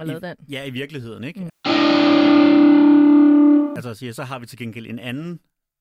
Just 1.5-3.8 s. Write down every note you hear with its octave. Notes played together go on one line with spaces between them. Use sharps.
C4 D4 E4 D#5